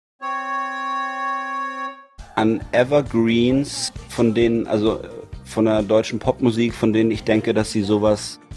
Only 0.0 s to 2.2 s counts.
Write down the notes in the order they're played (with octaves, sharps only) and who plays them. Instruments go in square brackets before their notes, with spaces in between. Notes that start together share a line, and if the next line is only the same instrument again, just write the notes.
[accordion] C4 C#5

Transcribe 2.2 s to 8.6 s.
an Evergreens, von denen, also von der deutschen Popmusik, von denen ich denke, dass sie sowas